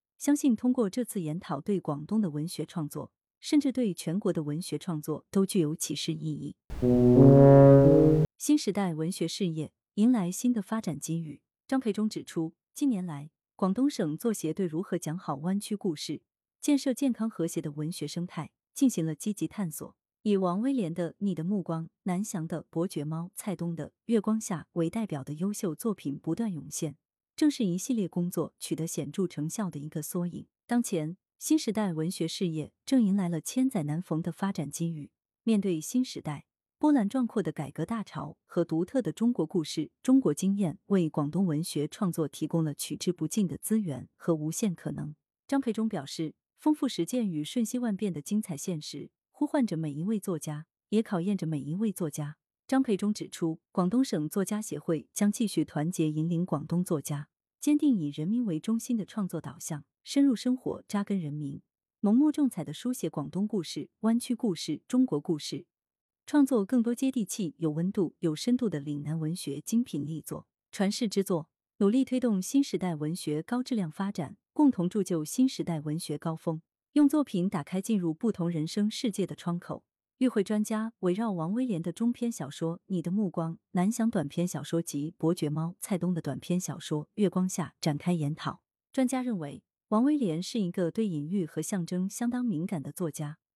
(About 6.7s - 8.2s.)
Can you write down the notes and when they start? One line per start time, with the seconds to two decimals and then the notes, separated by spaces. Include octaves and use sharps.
6.83 B2
7.16 C#3
7.84 D#3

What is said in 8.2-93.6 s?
新时代文学事业迎来新的发展机遇。张培忠指出，近年来。广东省作协对如何讲好湾区故事、建设健康和谐的文学生态进行了积极探索。以王威廉的《你的目光》、南翔的《伯爵猫》、蔡东的《月光下》为代表的优秀作品不断涌现，正是一系列工作取得显著成效的一个缩影。当前，新时代文学事业正迎来了千载难逢的发展机遇。面对新时代。波澜壮阔的改革大潮和独特的中国故事、中国经验，为广东文学创作提供了取之不尽的资源和无限可能。张培忠表示，丰富实践与瞬息万变的精彩现实，呼唤着每一位作家，也考验着每一位作家。张培忠指出，广东省作家协会将继续团结引领广东作家，坚定以人民为中心的创作导向，深入生活、扎根人民，浓墨重彩的书写广东故事、湾区故事、中国故事。创作更多接地气、有温度、有深度的岭南文学精品力作、传世之作，努力推动新时代文学高质量发展，共同铸就新时代文学高峰。用作品打开进入不同人生世界的窗口。与会专家围绕王威廉的中篇小说《你的目光》、南翔短篇小说集《伯爵猫》、蔡东的短篇小说《月光下》展开研讨。专家认为，王威廉是一个对隐喻和象征相当敏感的作家。